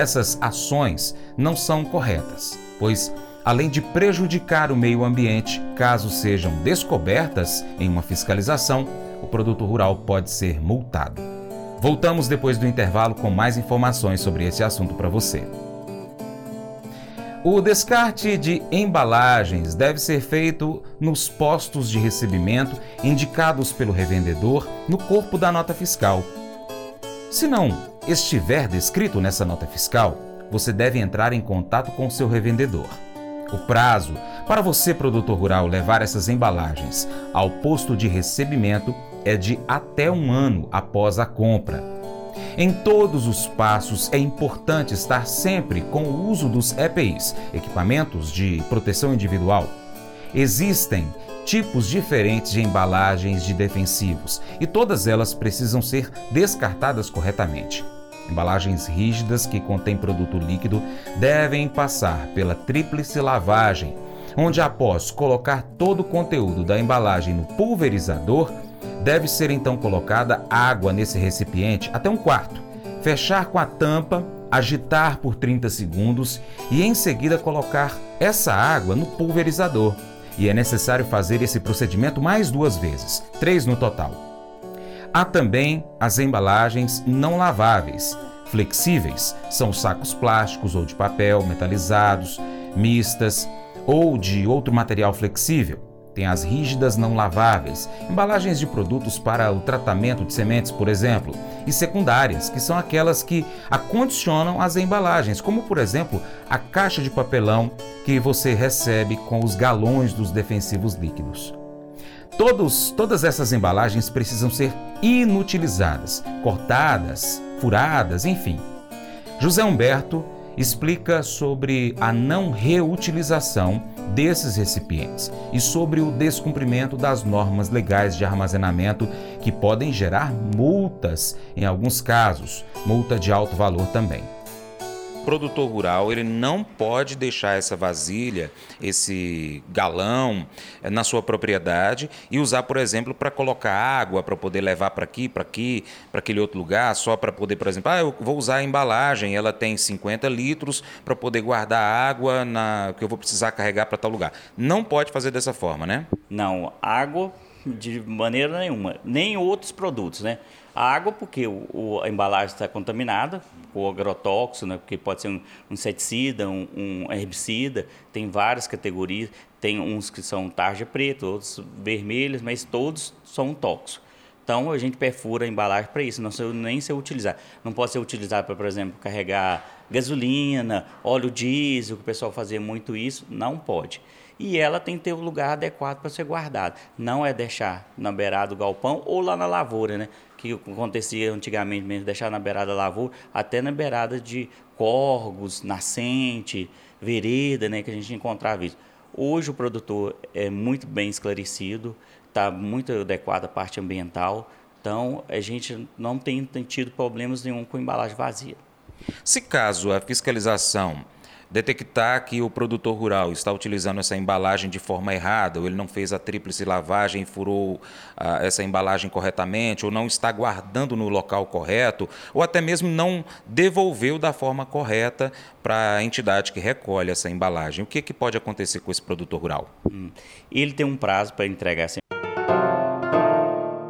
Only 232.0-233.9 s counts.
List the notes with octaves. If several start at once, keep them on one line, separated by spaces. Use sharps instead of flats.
A#4
A4
F#4
C3 D#3 F3 F#3 A3 F4
F4
A#2 D#3 F3 A3 D#4